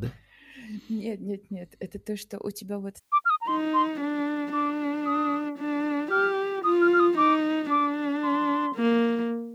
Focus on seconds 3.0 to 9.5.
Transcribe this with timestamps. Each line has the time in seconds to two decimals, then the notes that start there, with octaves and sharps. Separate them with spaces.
3.12 D6
3.25 F6
3.30 D#6
3.41 A#5
3.47 D#4 C6
3.74 C6
4.00 D4
4.53 D4 D6
5.06 D#6
5.58 D4
6.11 G4 F6
6.64 F4 D#6
6.81 F6
6.93 F6
6.99 D#6
7.17 D#4 D6
7.70 D4 D6
8.23 C6
8.75 A#3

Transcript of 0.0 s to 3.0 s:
да? Нет, нет, нет. Это то, что у тебя вот